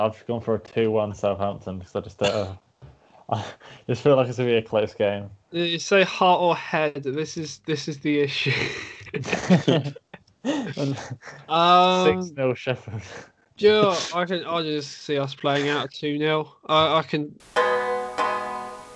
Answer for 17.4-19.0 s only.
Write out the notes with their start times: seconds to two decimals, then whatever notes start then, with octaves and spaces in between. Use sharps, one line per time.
17.56 B2 G#3 B3
18.18 B2 G#3 B3